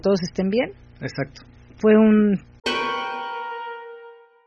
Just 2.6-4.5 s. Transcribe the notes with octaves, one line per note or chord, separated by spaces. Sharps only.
A#4 B4 G5 C#6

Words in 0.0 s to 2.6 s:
todos estén bien. Exacto. Fue un